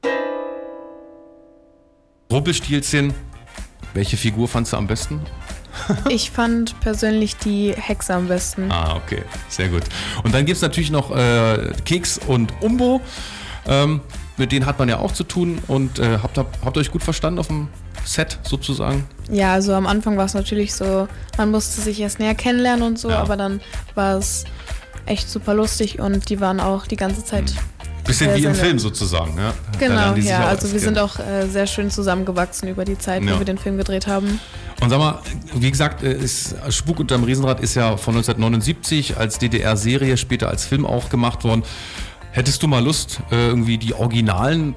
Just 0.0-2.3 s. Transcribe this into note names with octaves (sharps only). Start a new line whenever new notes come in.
C#4 D4 E4 B4 C5 D#5